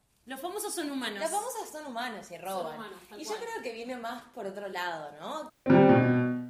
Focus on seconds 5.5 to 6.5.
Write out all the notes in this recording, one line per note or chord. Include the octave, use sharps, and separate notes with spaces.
G3 C4
B2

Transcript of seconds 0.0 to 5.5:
Los famosos son humanos. Las famosas son humanos y roban. humanos, y yo cual. creo que viene más por otro lado, ¿no?